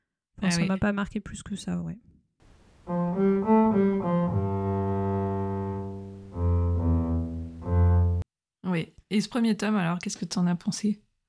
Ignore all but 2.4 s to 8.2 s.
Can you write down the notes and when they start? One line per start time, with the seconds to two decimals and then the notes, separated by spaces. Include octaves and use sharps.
2.88 F3
3.15 G3
3.45 A3
3.73 G3
4.03 F3
4.31 G2
6.33 F2
6.76 E2
7.62 F2